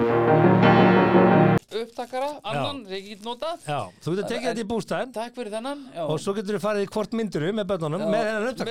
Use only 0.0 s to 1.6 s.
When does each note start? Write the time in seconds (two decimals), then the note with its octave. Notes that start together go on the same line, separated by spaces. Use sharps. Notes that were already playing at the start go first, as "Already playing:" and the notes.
Already playing: A#2 A#3
0.10 D#2
0.27 D#3
0.44 F#3
0.63 D#2
0.79 F#3
0.96 F#3
1.14 F#3
1.31 D#3